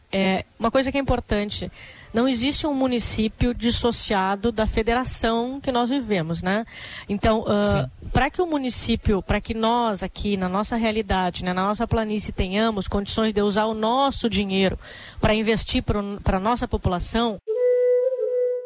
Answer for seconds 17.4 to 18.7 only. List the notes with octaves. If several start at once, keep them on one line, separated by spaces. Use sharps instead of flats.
A4
B4
C5
B4
A4
B4